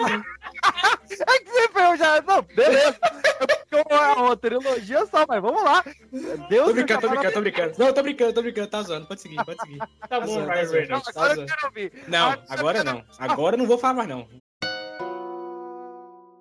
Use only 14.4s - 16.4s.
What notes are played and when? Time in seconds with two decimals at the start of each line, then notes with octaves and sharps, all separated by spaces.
14.62 D#4 C5 D#5 F#5
14.99 F#3 B3 F4 B5